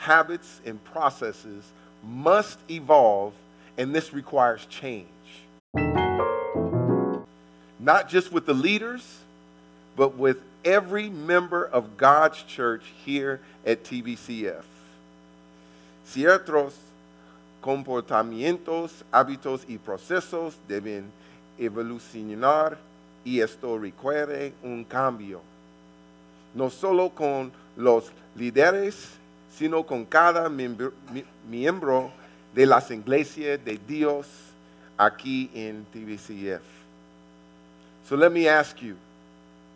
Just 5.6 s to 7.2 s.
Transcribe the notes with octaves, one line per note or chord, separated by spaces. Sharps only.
E1 D3 D#3 A4 B6 E7
F#1 F#4 G#5 A#5 C7 G7
A4 A#4 C5 C#5 C6 D6
F2 E3 A3
B2 E3 F3
F#3 G#3 B3 C#4 F4 F#4